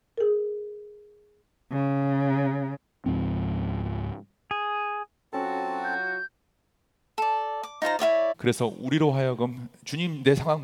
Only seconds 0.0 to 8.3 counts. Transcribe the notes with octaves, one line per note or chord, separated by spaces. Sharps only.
G#4 A#4
C#3
C#2 G#2 F3 C4
G#4
F#3 C4 C#4 F4 F#4 A4 A5
G6
A4 D5
D6
D#4 F4 C5 A#5
E4 F4 C#5 D5